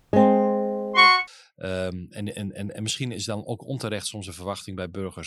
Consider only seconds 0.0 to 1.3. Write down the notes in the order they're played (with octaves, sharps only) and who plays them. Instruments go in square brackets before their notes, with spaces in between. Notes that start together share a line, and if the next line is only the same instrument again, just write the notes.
[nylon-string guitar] G#3 C4
[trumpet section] F#4 C6 C#6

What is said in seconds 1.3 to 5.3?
Um, en, en, en, en misschien is dan ook onterecht soms een verwachting bij burgers.